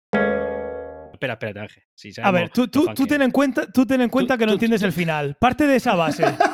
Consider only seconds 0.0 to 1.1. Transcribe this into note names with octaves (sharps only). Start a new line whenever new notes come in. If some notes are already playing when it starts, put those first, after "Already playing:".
D#2 G#3 A3 C#4 A4 B4